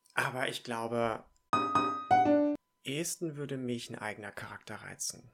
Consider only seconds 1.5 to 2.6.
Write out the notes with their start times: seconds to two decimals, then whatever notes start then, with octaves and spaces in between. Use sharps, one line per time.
1.53 D#6
1.75 D#6
2.11 F#5
2.25 D4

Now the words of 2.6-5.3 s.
ehesten würde mich ein eigener Charakter reizen.